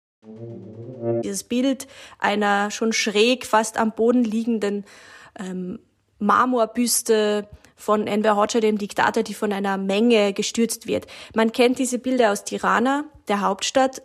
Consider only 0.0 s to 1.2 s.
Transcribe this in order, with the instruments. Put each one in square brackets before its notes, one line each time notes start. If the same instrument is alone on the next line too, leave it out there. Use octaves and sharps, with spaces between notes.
[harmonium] A2
A#2
G2
A2
A#2
C3
A#2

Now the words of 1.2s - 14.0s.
Dieses Bild einer schon schräg fast am Boden liegenden ähm, Marmorbüste von Enver Hoxha, dem Diktator, die von einer Menge gestürzt wird. Man kennt diese Bilder aus Tirana, der Hauptstadt,